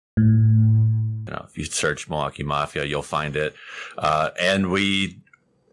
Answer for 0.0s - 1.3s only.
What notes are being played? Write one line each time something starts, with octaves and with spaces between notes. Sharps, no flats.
A2